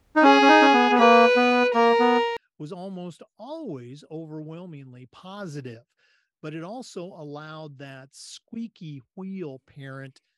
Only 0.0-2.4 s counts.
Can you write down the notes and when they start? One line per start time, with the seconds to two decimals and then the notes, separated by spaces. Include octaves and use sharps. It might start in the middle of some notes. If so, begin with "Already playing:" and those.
0.16 D#4
0.23 C#4 G#4
0.42 C#4
0.48 D#4
0.62 C#4
0.73 B3
0.91 B3
0.98 A#3 B4
1.36 B3
1.74 A#3 A#4
2.00 B3